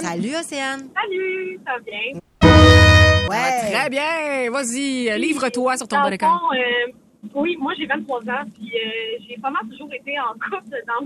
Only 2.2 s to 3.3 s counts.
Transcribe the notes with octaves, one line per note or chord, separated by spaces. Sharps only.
E2 G2 D#4 B4 D#5